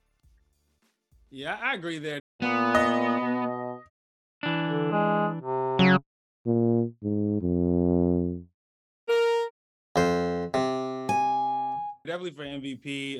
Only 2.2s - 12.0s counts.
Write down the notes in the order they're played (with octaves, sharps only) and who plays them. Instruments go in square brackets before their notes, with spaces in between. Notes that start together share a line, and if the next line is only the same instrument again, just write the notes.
[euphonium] A#2 [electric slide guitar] B3
[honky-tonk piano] D#5
[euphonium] B2
[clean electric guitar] E3 D4
[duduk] D3
G#3
C3
[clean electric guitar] C#3 [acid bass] F#3
[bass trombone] A#2
G#2
F2
[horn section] A#4
[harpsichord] F2 C5
C3
[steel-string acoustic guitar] G#5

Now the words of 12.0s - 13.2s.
Definitely for MVP.